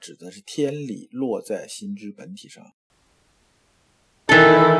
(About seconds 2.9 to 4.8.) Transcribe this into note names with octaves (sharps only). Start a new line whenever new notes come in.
D#3 E3 E4 A4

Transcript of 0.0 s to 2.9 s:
指的是天理落在心之本体上。